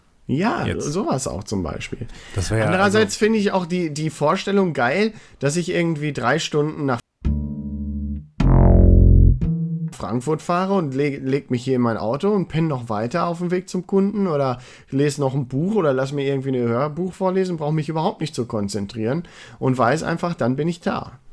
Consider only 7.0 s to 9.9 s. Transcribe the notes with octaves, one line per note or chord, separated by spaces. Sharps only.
D2 G#3
F1 C2
D#3 E3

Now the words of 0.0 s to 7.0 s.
Ja, Jetzt. sowas auch zum Beispiel. Ja Andererseits finde ich auch die, die Vorstellung geil, dass ich irgendwie drei Stunden nach